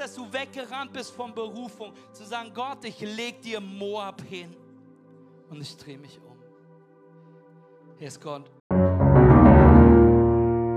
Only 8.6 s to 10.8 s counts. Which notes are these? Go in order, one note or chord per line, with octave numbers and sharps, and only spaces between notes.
F#2 F#3
C#2 C#3
B1 B2
D#2 D#3
C#2 C#3
D#2 D#3
A#2 A#3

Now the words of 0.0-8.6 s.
dass du weg weggerannt bist von Berufung, zu sagen, Gott, ich leg dir Moab hin und ich drehe mich um. Hier ist Gott,